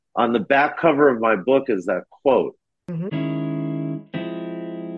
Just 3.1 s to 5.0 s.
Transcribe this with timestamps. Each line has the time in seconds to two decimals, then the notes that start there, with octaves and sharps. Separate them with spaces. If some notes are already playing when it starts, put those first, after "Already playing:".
3.11 D#3 G#3 C#4 E4
4.14 F3 G#3 C4 E4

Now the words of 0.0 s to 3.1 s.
On the back cover of my book is that quote, Mhm.